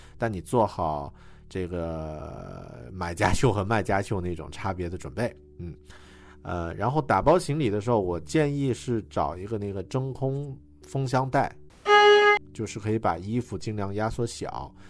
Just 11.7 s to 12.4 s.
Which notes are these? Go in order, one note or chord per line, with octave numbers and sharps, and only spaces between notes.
G#4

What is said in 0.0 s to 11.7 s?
但你做好这个买家秀和卖家秀那种差别的准备，嗯，呃，然后打包行李的时候，我建议是找一个那个真空。封箱袋